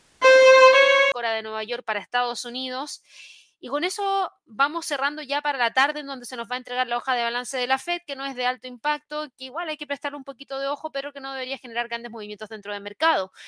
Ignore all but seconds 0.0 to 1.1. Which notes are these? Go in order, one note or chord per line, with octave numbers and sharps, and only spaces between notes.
C5
C#5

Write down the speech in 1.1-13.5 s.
horas de Nueva York para Estados Unidos. Y con eso vamos cerrando ya para la tarde en donde se nos va a entregar la hoja de balance de la Fed, que no es de alto impacto, que igual hay que prestarle un poquito de ojo, pero que no debería generar grandes movimientos dentro del mercado.